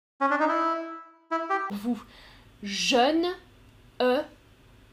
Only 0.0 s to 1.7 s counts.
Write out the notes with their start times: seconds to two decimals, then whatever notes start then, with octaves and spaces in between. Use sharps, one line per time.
0.21 C#4
0.30 D4
0.40 D#4
0.48 E4
1.31 E4
1.50 G4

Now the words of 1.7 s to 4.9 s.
vous. Jeune, e,